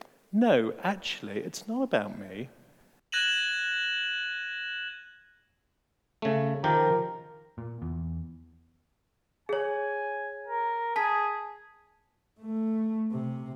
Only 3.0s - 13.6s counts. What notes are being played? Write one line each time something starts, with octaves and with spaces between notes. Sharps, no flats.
F#6 G#6 A#6 D#7 E7 F#7
C#3 A3
D#3 F3 G4 A#4
A#2
E2
G#4 C#5 G#5
A#4
G#4 A5 B6
A3
C3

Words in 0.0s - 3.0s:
no, actually, it's not about me.